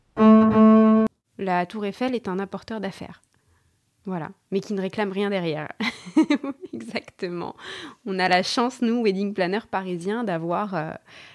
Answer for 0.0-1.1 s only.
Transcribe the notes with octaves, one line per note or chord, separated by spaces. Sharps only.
A3
A3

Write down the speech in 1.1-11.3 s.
La tour Eiffel est un apporteur d'affaires. Voilà, mais qui ne réclame rien derrière. Exactement. On a la chance, nous, wedding planners parisiens, d'avoir euh,